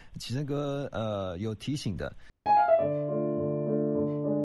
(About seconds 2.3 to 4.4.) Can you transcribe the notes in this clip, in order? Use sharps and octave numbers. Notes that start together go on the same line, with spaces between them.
G#5
F5
E5
D3 D5
A3 D4 F4
D3
A3 D4 F4
D3
G#3 D4